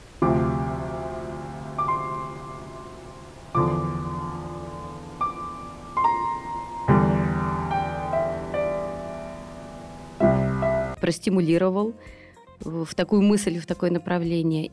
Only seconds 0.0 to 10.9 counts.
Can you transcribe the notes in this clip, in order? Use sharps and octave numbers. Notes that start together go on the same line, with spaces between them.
D2 C3 F3 D6
D6
C6
E2 D3 F3 D6
D6
C6
A#5
E2 D3 G3
G5
E5
D5
C2 C3 G3 E5
E5